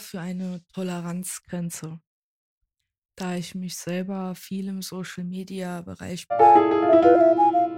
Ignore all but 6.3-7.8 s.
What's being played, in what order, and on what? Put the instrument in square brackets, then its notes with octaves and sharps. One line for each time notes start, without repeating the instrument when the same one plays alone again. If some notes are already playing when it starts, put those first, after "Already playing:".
Already playing: [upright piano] D5 F5
[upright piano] F4 A4 [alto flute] G#5
[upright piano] E4 G#4
G#4
F4
[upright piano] E4 [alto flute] E5
[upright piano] F4 [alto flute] B4
[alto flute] F5
E5
G#5
F5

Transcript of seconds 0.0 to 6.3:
für eine Toleranzgrenze? Da ich mich selber viel im Social Media Bereich